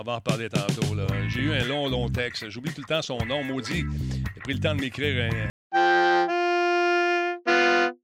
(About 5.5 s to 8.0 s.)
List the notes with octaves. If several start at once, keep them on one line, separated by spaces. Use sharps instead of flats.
F3 G5
F4
B3 F4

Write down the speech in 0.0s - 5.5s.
On va en reparler tantôt. J'ai eu un long, long texte. J'oublie tout le temps son nom, maudit. J'ai pris le temps de m'écrire